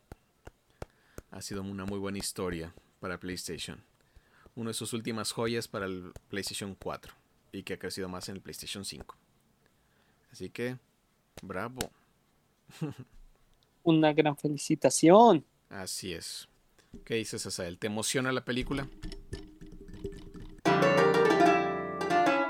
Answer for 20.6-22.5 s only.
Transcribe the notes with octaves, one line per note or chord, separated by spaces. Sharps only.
F2 D3 G3 E4 G4
A4 C#5
G4 A#4
G4 A#4
A4
E4 G4
F4
E4 G4
G4
D4 F4
C#4 E4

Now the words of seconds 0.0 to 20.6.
ha sido una muy buena historia para PlayStation. Una de sus últimas joyas para el PlayStation 4 y que ha crecido más en el PlayStation 5. Así que, bravo. una gran felicitación. Así es. ¿Qué dices, Asael? ¿Te emociona la película?